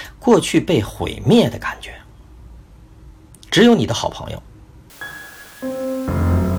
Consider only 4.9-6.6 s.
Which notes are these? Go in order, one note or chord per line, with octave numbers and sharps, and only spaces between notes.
G#6
C4
F1
F#2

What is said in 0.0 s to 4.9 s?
过去被毁灭的感觉，只有你的好朋友。